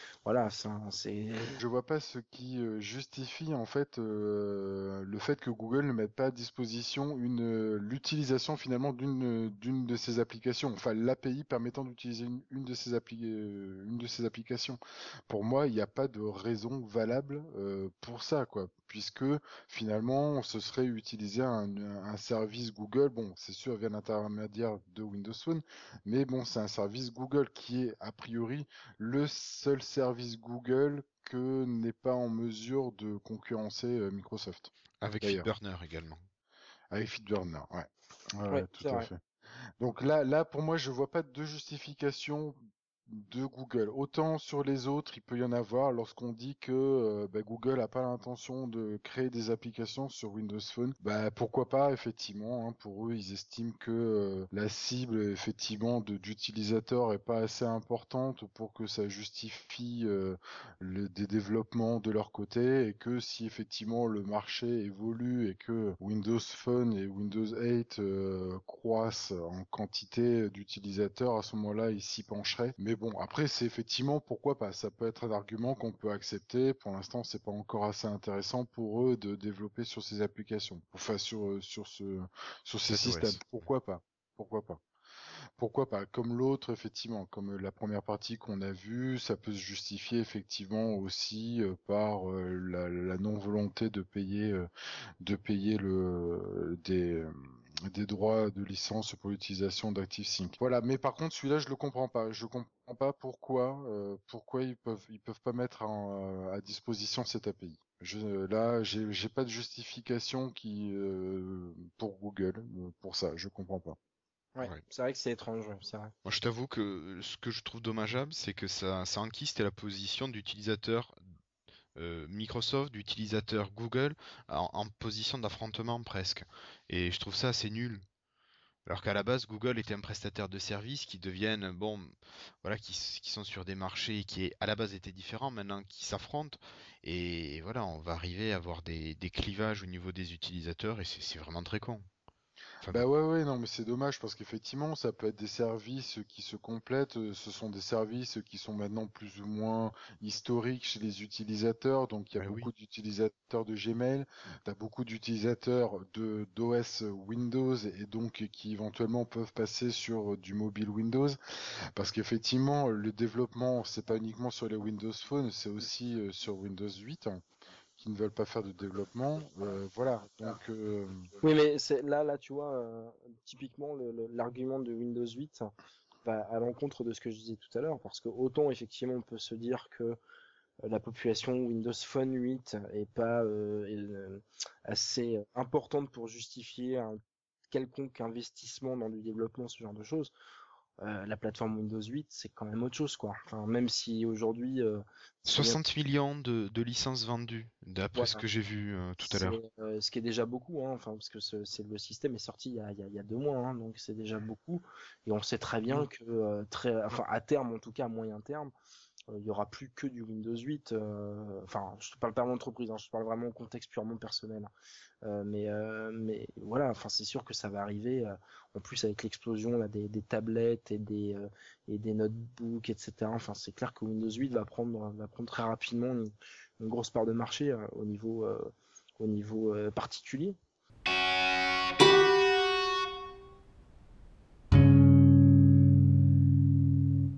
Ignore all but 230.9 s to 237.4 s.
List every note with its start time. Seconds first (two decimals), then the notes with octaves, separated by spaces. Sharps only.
231.07 C#4 F#4
232.00 F#4 G4 B5 D6
234.72 G2 C#3 C#4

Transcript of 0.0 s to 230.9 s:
voilà c'est je vois pas ce qui euh, justifie en fait le fait que Google ne mette pas à disposition une l'utilisation finalement d'une d'une de ces applications. Enfin l'API permettant d'utiliser une, une, de ces appli une de ces applications. Pour moi il n'y a pas de raison valable pour ça quoi puisque finalement ce serait utiliser un, service Google, bon c'est sûr via l'intermédiaire de Windows Phone, mais bon c'est un service Google qui est a priori le seul service Google que n'est pas en mesure de concurrencer euh, Microsoft. Avec FeedBurner également. Avec FeedBurner, ouais. ouais, tout à fait. Donc là, là, pour moi, je vois pas de justification de Google. Autant sur les autres, il peut y en avoir lorsqu'on dit que euh, bah, Google n'a pas l'intention de créer des applications sur Windows Phone. Bah pourquoi pas effectivement. Hein, pour eux, ils estiment que euh, la cible effectivement d'utilisateurs est pas assez importante pour que ça justifie euh, des développements de leur côté et que si effectivement le marché évolue et que Windows Phone et Windows 8 croissent en quantité d'utilisateurs, à ce moment-là, ils s'y pencheraient. Bon, après, c'est effectivement pourquoi pas? Ça peut être un argument qu'on peut accepter. Pour l'instant, c'est pas encore assez intéressant pour eux de développer sur ces applications, enfin sur euh, sur ce sur ces systèmes. Pourquoi pas? Pourquoi pas? Pourquoi pas Comme l'autre, effectivement, comme la première partie qu'on a vue, ça peut se justifier effectivement aussi par la, non volonté de payer, de payer le des des droits de licence pour l'utilisation d'ActiveSync. Voilà, mais par contre celui-là je le comprends pas. Je comprends pas pourquoi euh, pourquoi ils peuvent ils peuvent pas mettre euh, à disposition cette API. Je, là, j'ai pas de justification qui euh, pour Google pour ça. Je comprends pas. Ouais, c'est vrai que c'est étrange, c'est vrai. Moi, je t'avoue que ce que je trouve dommageable, c'est que ça, ça enquiste la position d'utilisateur euh, Microsoft, d'utilisateur Google en, position d'affrontement presque. Et je trouve ça assez nul. Alors qu'à la base, Google était un prestataire de services qui deviennent, bon, voilà, qui, sont sur des marchés qui à la base étaient différents, maintenant qui s'affrontent. Et voilà, on va arriver à avoir des clivages au niveau des utilisateurs et c'est vraiment très con bah ouais, ouais, non, mais c'est dommage parce qu'effectivement, ça peut être des services qui se complètent. Euh, ce sont des services qui sont maintenant plus ou moins historiques chez les utilisateurs. Donc, il y a beaucoup d'utilisateurs de Gmail, tu as beaucoup d'utilisateurs de d'OS Windows et donc qui éventuellement peuvent passer sur du mobile Windows. Parce qu'effectivement, le développement, c'est pas uniquement sur les Windows Phone, c'est aussi euh, sur Windows 8 ne veulent pas faire de développement. Euh, voilà. Donc, euh... Oui, mais c'est là, là, tu vois, euh, typiquement l'argument de Windows 8 va à l'encontre de ce que je disais tout à l'heure, parce que autant effectivement on peut se dire que la population Windows Phone 8 est pas assez importante pour justifier un quelconque investissement dans du développement, ce genre de choses. Euh, la plateforme Windows 8, c'est quand même autre chose, quoi. Enfin, même si aujourd'hui. 60 euh, millions de, de, licences vendues, d'après ce que j'ai vu euh, tout à l'heure. ce qui est déjà beaucoup, hein, enfin, parce que c'est le système est sorti il y a, il y a, deux mois, hein, donc c'est déjà beaucoup. Et on sait très bien mm. que, très, enfin, à terme, en tout cas à moyen terme, il y aura plus que du Windows 8. enfin, je te parle pas d'entreprise, hein, je parle vraiment en contexte purement personnel. Euh, mais euh, mais voilà, enfin c'est sûr que ça va arriver. Euh, en plus avec l'explosion des, tablettes et des et des notebooks, etc. Enfin c'est clair que Windows 8 va prendre va prendre très rapidement une, une grosse part de marché au niveau au niveau particulier.